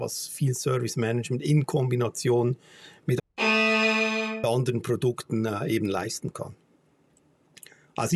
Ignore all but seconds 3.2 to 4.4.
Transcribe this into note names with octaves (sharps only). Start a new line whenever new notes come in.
A3 D#6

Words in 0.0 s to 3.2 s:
was viel Service Management in Kombination mit